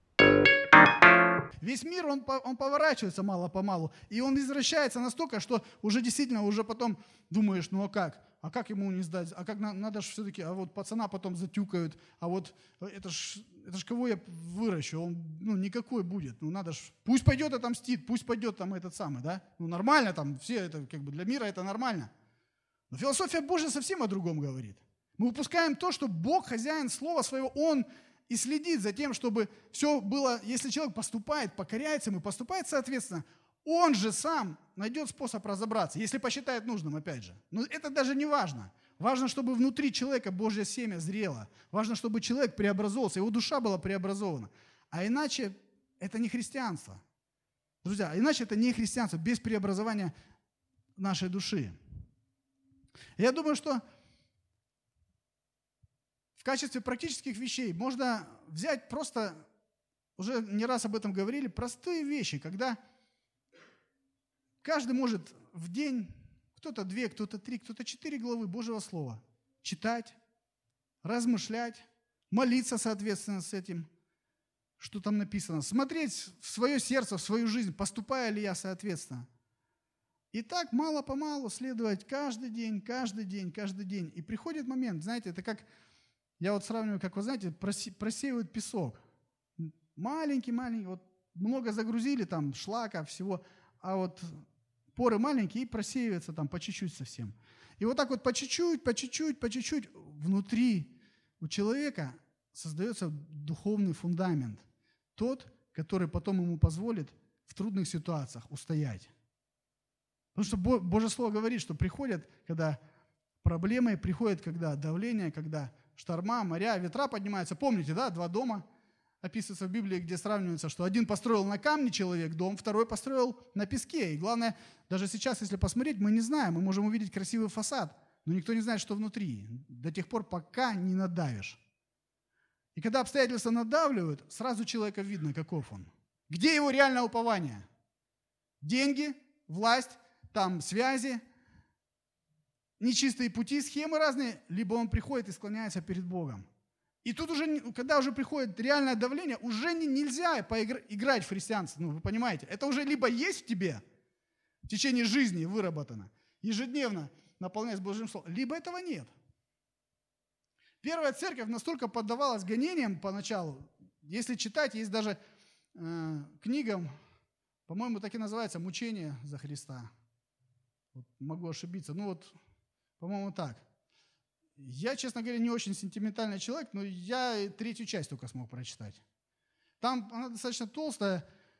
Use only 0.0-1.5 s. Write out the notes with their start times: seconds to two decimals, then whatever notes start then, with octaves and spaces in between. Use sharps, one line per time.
0.19 G1 C#5
0.45 C#5
0.73 D#3 G3 A#3 C4 D4 D#4
0.86 G#5
1.02 F3 A3 C#4 E4 F4